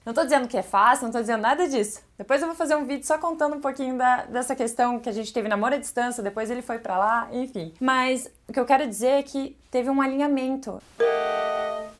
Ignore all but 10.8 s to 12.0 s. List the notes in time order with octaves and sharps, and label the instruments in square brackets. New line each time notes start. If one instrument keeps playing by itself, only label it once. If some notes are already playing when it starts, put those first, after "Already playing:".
[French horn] A3 [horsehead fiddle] G4 F#5 [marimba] A#4 [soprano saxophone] D#5